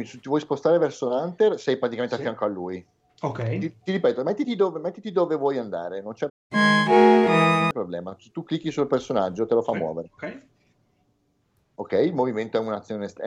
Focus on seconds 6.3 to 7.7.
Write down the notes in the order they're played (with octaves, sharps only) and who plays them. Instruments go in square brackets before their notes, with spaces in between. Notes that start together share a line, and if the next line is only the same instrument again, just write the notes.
[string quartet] D#3 G#3 C6 G#6
A3 F#4 G#4 A#4 E5 G#5
E3 G#3 D#6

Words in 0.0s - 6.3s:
se ti vuoi spostare verso Hunter, sei praticamente Sì. a fianco a lui. Ok. Ti, ti ripeto, mettiti dove, mettiti dove vuoi andare, non c'è